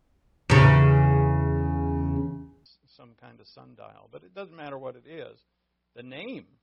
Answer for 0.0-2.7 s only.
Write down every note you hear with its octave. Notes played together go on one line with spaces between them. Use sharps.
E2 C#3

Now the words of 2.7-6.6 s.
some kind of sundial. But it doesn't matter what it is. The name